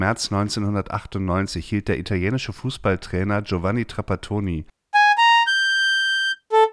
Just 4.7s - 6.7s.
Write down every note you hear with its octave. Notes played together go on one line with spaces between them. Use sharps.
G#5
A#5
G6
A4